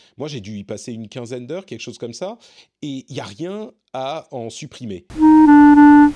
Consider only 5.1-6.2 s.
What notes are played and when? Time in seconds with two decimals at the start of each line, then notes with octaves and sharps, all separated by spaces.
5.18 D#4
5.47 D4
5.75 D4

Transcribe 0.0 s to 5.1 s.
Moi, j'ai dû y passer une quinzaine d'heures, quelque chose comme ça, et il n'y a rien à en supprimer.